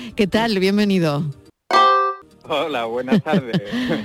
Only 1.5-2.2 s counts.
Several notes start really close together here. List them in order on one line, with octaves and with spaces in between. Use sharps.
F#5 G4 C5